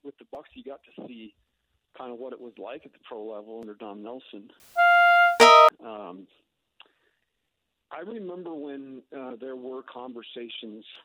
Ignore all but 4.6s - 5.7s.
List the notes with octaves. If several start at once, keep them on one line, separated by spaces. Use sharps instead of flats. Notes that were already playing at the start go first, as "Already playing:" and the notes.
F5
A#4 D#5 E5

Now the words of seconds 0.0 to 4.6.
with the Bucks. He got to see kind of what it was like at the pro level under Don Nelson.